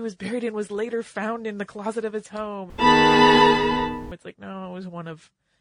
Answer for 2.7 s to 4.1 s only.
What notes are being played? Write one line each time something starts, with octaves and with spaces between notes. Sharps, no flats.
D#3 B3 G#4 A5 B5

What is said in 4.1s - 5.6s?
It's like, no, it was one of